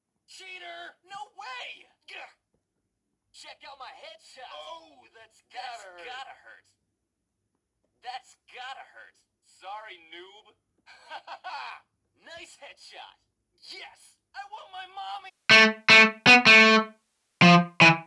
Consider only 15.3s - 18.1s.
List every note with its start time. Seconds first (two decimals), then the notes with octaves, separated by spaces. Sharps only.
15.51 A3
15.90 A3
16.27 B3
16.46 A3
17.42 F3
17.81 E3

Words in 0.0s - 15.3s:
cheater. No way. Gah. Check out my headshot. Oh, that's gotta hurt. gotta hurt. That's gotta hurt. Sorry, noob. nice headshot. Yes, I want my mommy.